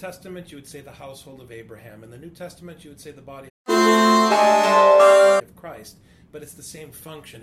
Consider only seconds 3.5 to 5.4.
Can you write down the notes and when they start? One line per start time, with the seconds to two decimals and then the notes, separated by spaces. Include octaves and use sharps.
3.69 A3 C4 F4 F#4 A4 C5
4.30 G#3 D4 G4 D#5 E5 G#5 A5 C#6
4.64 G3 A4 C5 E5
5.00 C4 C#5 F5 G5 D6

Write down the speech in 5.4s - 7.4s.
of Christ. But it's the same function,